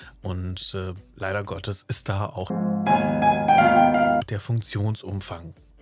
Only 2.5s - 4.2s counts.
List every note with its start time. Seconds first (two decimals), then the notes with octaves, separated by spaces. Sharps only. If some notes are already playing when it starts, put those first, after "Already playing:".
Already playing: G#2 F3 C4
2.86 D#2 D#3 B3 G#5
3.22 G#5
3.48 G5
3.58 D#3 B3 F4 F5
3.76 G5
3.94 F5